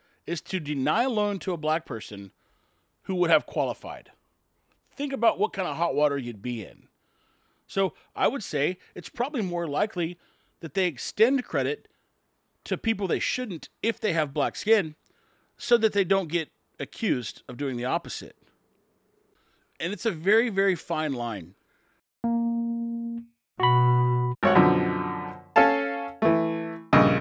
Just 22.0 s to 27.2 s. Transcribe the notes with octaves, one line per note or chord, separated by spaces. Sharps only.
A#3
B2 F#4 B5
G#1 C#5 F#5
F#2 B2 D3 F3
C#4 A4 C#5 F5 A5
E3 A3
A#1 G2 C#3 D#5 E6